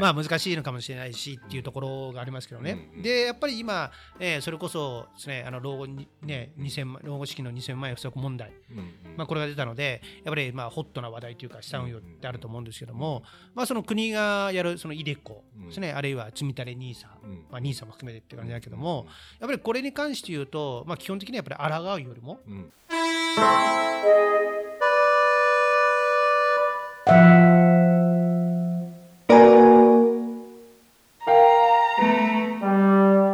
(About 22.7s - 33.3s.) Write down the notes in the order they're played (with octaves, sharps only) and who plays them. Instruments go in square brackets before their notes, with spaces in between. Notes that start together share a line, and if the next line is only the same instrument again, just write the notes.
[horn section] E4
[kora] A3 C4
[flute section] G#4 D#5
[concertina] B4 D5
[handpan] F3 E5 F#5
[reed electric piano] A#3 [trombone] F#4 [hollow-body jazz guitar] A#4 B4 [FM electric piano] D5 G#5
[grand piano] A#4 F5 G5 [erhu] A#5
[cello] A3 [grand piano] B3
[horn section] G3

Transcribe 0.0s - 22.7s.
まあ難しいのかもしれないしっていうところがありますけどね。うんうん。で、やっぱり今、えーそれこそですね、あの老後に、ね、2000万、老後資金の2000万円不足問題。うんうん。まあ、これが出たので、やっぱりまあホットな話題というか、資産運用ってあると思うんですけども、まあ、その国がやるそのイデコですね、あるいは積み立て NISA、うん。まあ、NISA も含めてって感じだけども、やっぱりこれに関して言うと、まあ、基本的にはやっぱり抗うよりも、うん。